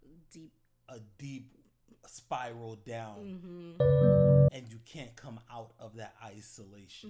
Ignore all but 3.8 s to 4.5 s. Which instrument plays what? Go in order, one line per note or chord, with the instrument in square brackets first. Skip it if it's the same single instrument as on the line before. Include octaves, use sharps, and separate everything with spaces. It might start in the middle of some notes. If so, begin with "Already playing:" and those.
Already playing: [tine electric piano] C#3 B4 D5
F#3 A#3
C#3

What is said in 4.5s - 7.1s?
and you can't come out of that isolation.